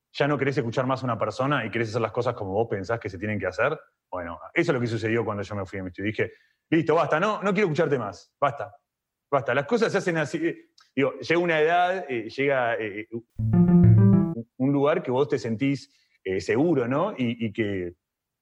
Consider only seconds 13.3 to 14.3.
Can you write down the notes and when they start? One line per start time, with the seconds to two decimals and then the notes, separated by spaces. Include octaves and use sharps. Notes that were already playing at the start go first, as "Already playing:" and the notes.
13.39 A2
13.53 F3
13.68 F3
13.83 A2
13.98 G3
14.13 E3